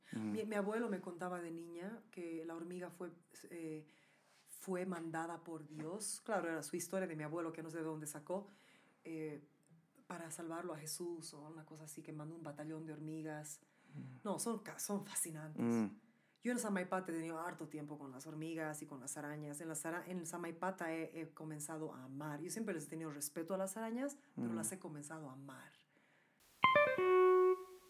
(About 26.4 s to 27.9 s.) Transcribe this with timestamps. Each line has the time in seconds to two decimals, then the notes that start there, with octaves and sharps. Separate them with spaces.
26.64 C6
26.76 D5
26.87 C5
26.98 F#4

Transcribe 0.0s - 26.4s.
Mi, mi abuelo me contaba de niña que la hormiga fue, eh, fue mandada por Dios. Claro, era su historia de mi abuelo, que no sé de dónde sacó, eh, para salvarlo a Jesús o una cosa así, que mandó un batallón de hormigas. No, son, son fascinantes. Yo en Samaipata he tenido harto tiempo con las hormigas y con las arañas. En, las ara- en Samaipata he, he comenzado a amar. Yo siempre les he tenido respeto a las arañas, pero las he comenzado a amar.